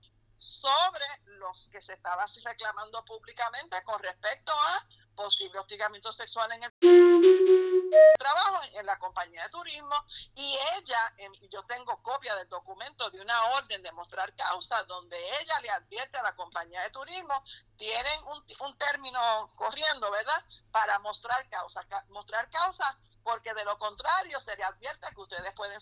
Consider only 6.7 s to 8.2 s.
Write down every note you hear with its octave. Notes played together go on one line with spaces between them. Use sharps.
F4
F#4
F#4
D#5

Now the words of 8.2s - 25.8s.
trabajo en, la compañía de turismo y ella, yo tengo copia del documento de una orden de mostrar causa donde ella le advierte a la compañía de turismo, tienen un, un término corriendo, ¿verdad? Para mostrar causa, mostrar causa porque de lo contrario se le advierte que ustedes pueden